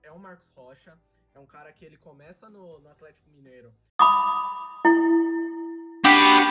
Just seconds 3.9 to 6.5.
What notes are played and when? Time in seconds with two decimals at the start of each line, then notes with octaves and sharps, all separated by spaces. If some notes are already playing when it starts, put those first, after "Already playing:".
3.99 B5 D6 D#6
4.85 E4
6.04 A#3 D4 F#4 G4 B5